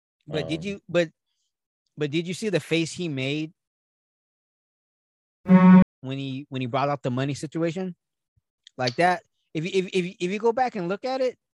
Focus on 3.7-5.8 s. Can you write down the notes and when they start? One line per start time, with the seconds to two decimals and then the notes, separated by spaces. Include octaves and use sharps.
5.48 F#3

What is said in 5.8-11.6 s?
when he when he brought out the money situation? Like that. If you if if, if you go back and look at it,